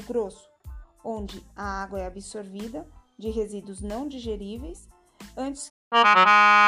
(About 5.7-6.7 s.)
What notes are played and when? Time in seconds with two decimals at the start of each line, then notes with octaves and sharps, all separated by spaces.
5.93 A#3
6.04 G#3
6.15 F#3
6.25 G#3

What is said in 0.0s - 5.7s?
grosso, onde a água é absorvida de resíduos não digeríveis antes